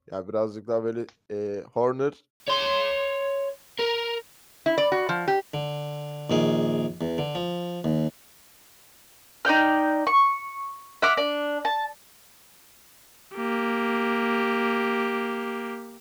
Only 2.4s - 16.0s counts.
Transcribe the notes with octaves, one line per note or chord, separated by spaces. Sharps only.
C#5 C6
A#4
E4
D5
F#4
F3
G4
D3
A#1 D#3 G#4
E2
D3
F3
D#2
D#4 D5 G5 F6
C#6
E5 F#5 D6 F6
D4
A5
A#3 G4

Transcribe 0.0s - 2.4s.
Ya birazcık daha böyle e, Horner